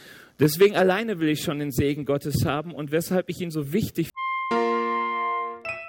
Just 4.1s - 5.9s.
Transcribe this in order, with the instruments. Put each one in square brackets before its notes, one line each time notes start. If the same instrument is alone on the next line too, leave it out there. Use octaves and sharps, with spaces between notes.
[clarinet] C6
[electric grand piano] A#3 F4 A#4
[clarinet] E5 [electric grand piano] D#7 E7